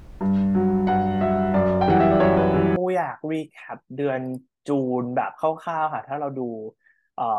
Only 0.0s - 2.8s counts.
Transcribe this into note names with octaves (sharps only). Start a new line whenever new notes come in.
G2
F#3
G2 F#5
F#3 E5
F#2 D5
G5
E3 G3 F#5
E5
D5
F#2 C#5
B4
E3 G3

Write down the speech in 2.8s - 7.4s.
อยาก recap เดือน June แบบคร่าวๆค่ะ ถ้าเราดู เอ่อ